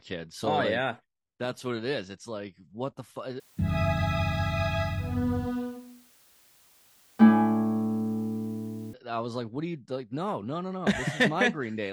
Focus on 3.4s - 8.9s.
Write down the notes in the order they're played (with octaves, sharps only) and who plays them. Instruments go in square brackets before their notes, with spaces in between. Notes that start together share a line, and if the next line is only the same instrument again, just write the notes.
[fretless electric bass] F#1 E2 G2 [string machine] E5 G#5 D#6
[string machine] B3
[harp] A2 A3 D4 E4 G#5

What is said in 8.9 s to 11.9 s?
I was like, what are you like? No, no, no, no. This is my Green Day.